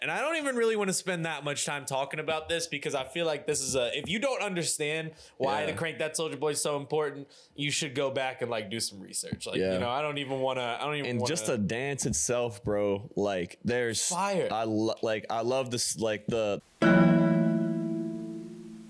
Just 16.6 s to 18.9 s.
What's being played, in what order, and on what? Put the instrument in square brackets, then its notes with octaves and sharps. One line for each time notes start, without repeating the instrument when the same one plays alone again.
[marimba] E3 F#3 A#3 [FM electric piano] A3 F4 [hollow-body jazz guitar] E4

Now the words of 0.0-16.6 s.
And I don't even really want to spend that much time talking about this because I feel like this is a if you don't understand why Yeah. the crank that Soulja Boy is so important, you should go back and like do some research. Like, Yeah. you know, I don't even wanna I don't even and wanna, just the dance itself, bro. Like there's Fire. I lo- like I love this like the